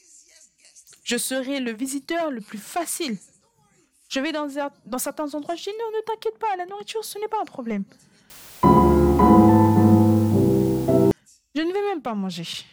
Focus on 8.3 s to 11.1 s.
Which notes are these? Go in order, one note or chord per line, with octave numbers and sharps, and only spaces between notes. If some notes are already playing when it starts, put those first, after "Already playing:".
D2 C#3 F3 B5
G#2 E3 A3 B5
A5
G#2 E3 A3
C2 C3 E3 G3 B3
C3 E3 G3 B3 E5